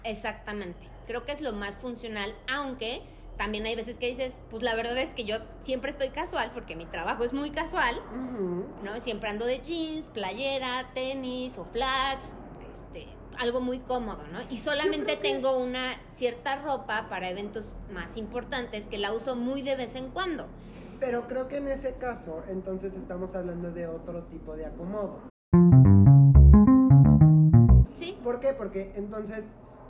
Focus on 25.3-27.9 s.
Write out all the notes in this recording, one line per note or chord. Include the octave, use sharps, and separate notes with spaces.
F3
C3
G2
C#3
C#2
G#3
C4
C#3
D2
D#3
A#2
B1